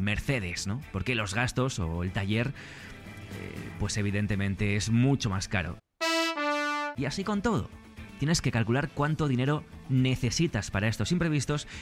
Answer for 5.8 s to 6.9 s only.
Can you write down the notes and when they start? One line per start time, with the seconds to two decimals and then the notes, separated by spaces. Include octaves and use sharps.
6.00 E4
6.37 D4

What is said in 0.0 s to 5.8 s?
Mercedes, ¿no? Porque los gastos o el taller, eh, pues evidentemente es mucho más caro.